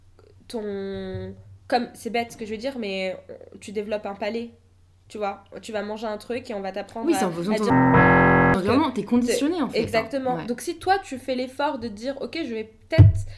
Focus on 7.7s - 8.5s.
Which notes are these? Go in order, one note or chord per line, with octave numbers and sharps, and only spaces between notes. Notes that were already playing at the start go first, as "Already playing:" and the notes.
Already playing: F1 C3
F1